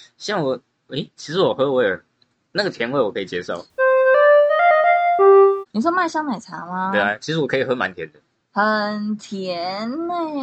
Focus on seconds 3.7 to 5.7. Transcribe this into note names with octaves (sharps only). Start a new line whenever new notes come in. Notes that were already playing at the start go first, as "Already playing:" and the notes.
C5
C5
D5
D#5
F5
D#5
F5
G4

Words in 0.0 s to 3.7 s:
像我，诶，其实我喝我也那个甜味我可以接受。